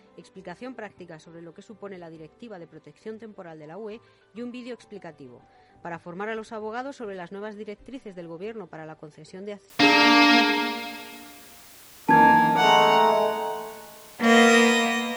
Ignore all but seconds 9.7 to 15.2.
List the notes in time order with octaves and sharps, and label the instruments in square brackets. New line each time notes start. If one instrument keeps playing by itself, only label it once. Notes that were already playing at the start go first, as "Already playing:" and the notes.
[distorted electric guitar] A#3 [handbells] D4 G#4
[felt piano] F#2 E3 [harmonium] D#3 [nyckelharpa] A#3 [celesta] A5 G#6
[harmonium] G#3 A3 [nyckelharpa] F#5 A#5
[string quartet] A#3 B3 D#5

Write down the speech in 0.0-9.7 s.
explicación práctica sobre lo que supone la Directiva de Protección Temporal de la UE y un vídeo explicativo. Para formar a los abogados sobre las nuevas directrices del Gobierno para la concesión de